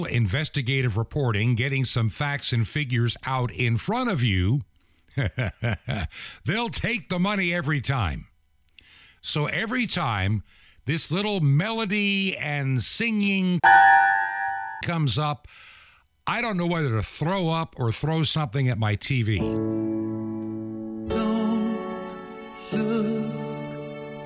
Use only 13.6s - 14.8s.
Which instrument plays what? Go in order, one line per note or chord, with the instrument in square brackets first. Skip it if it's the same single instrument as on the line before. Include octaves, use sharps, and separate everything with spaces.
[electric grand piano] G5 A5 A#5 F#6 G#6 A6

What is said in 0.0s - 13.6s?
investigative reporting, getting some facts and figures out in front of you, they'll take the money every time. So every time this little melody and singing